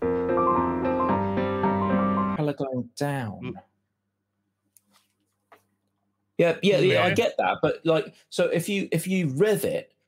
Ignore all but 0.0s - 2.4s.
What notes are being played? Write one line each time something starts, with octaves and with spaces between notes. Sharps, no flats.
F2 A#4
F3 C4
D6
C6
F2 A#5
F3 C4
C6
G2 A#5
G3 C4
G2 A#5
C6
G3 C4
D6
C6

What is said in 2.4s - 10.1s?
propeller going down? Yeah, yeah, yeah, I get that, but like, so if you if you rev it,